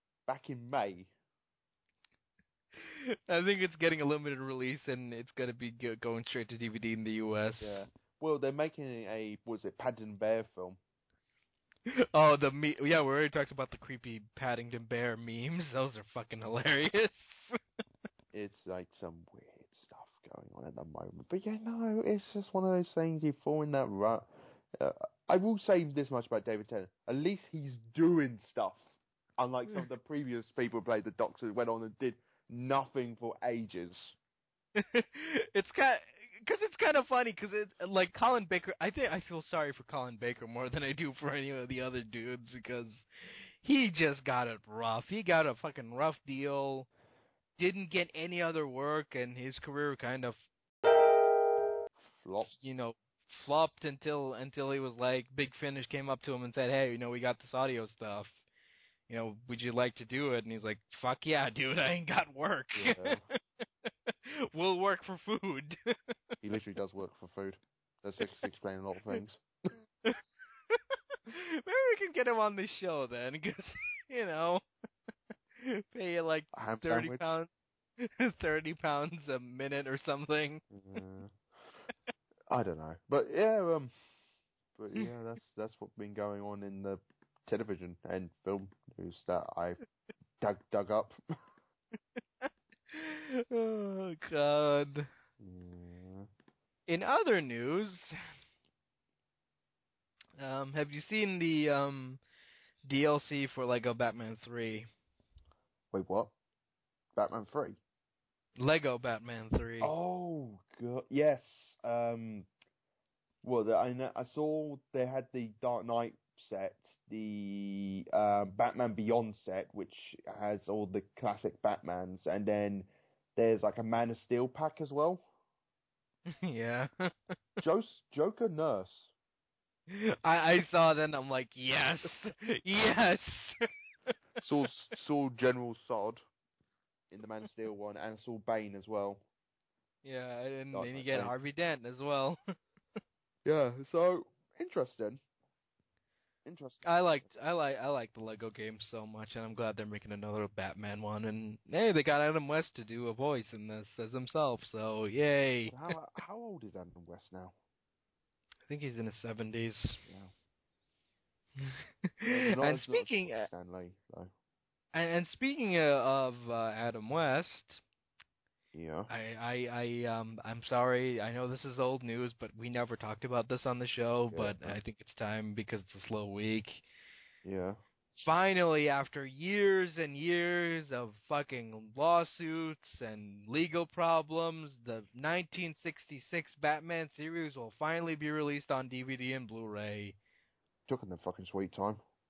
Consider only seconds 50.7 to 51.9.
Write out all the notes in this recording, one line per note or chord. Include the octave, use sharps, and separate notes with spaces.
G#4 A#4 D#5 E5 G5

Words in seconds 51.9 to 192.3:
Flopped. you know flopped until until he was like Big Finish came up to him and said, "Hey, you know, we got this audio stuff. You know, would you like to do it?" And he's like, "Fuck yeah, dude! I ain't got work. Yeah. we'll work for food." He literally does work for food. That's ex- explaining a lot of things. Maybe we can get him on the show then, because you know, pay you like ham thirty sandwich. pounds, thirty pounds a minute or something. Uh, I don't know, but yeah, um, but yeah, that's that's what's been going on in the television and film news that I dug dug up. oh God. Yeah. In other news, um, have you seen the um, DLC for Lego Batman Three? Wait, what? Batman Three? Lego Batman Three. Oh god, yes. Um, well, the, I know, I saw they had the Dark Knight set, the uh, Batman Beyond set, which has all the classic Batmans, and then there's like a Man of Steel pack as well. yeah. Joker Nurse. I, I saw that and I'm like, yes, yes. Saw saw General Zod in the Man of Steel one, and saw Bane as well. yeah, and then you get. Harvey Dent as well. Yeah, so interesting. Interesting. I liked I like I like the Lego games so much, and I'm glad they're making another Batman one. And hey, they got Adam West to do a voice in this as himself, so yay! How how old is Adam West now? I think he's in his seventies. Yeah. And as- not as speaking uh, Stan Lee, though. and, and speaking uh, of uh, Adam West, Yeah. I, I I um I'm sorry. I know this is old news, but we never talked about this on the show. Yeah. But I think it's time because it's a slow week. Yeah. Finally, after years and years of fucking lawsuits and legal problems, the 1966 Batman series will finally be released on DVD and Blu-ray. Took them fucking sweet time.